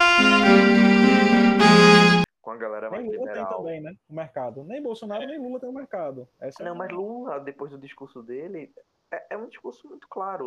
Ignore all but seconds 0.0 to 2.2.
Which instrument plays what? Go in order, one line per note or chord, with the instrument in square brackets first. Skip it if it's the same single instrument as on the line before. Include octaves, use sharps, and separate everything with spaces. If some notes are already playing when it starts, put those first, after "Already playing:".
Already playing: [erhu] F4
[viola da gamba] G#3 C4
[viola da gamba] G3 A#3 [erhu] G4
[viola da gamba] G3 A#3
G#3 C4
G3 A#3
[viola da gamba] F3 G#3 [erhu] G#4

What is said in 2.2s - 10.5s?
Com a galera mais nem Lula liberal. tem também, né? O mercado. Nem Bolsonaro, nem Lula tem o mercado. Essa Não, é mas Lula, depois do discurso dele, é, é um discurso muito claro.